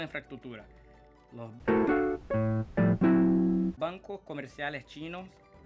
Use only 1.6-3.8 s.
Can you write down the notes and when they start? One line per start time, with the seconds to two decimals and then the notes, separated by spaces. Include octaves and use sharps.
1.68 A3 E4 F#4 A4 A#4 C5
1.88 D4 F#4 A4 F5
2.31 A2 C#5
2.77 A2 F3 G3 A3 D5
3.01 F#3 C4 E4 F#4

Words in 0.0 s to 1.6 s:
infraestructura. Los